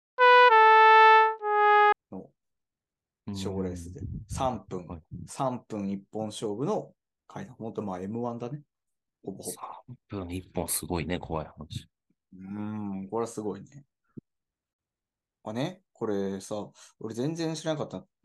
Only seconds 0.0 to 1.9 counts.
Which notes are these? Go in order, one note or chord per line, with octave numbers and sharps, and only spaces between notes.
B4
A4
G#4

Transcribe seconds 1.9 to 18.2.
の うん賞レースで、3分、はい3分一本勝負の 階段。本当まあ M1 だね。ほぼほぼ。3分1本すごいね、怖い話。うーん、これはすごいね。あね、これさ、俺全然知らなかったん